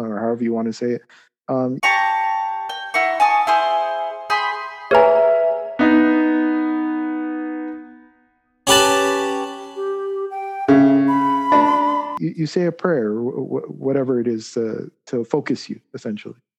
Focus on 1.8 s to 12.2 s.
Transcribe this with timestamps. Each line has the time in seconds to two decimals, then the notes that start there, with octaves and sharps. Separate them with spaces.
1.83 G4 A5 A#5 C#6
2.69 G5
2.94 E4 F#5 A#5 C#6
3.20 G#5 A5 C#6 D#6
3.47 E4 G#4 C5
4.30 G#4 G5 B5 C6
4.91 G#4 B4 C#5 E5 G#5 A#5
5.79 B3 D#4
8.67 C#4 G4 B4 A5
9.76 G4
10.31 G5
10.68 C#3 E5
11.08 B5
11.52 D4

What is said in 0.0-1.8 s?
or however you want to say it. Um,